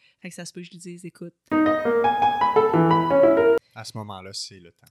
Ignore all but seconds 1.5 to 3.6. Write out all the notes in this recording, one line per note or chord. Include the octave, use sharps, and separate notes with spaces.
D#4
D#5
A#3
G#5
G#5
B5
A4
E3
B5
C#4
E4
A#4